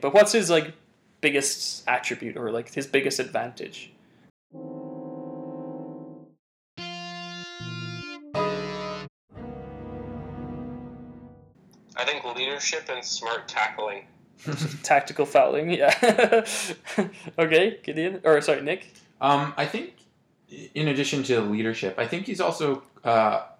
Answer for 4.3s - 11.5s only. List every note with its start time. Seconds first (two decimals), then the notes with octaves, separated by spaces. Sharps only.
4.52 D#3 E3 F#3 A3 B3 C4
6.78 F3 F4
7.60 A#2 E3
8.02 D4
8.35 B1 D3 G#4 D#5 B5 D#6
9.32 G1 C#2 D#3 F3 A#3 B3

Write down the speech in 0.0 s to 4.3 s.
But what's his like biggest attribute or like his biggest advantage?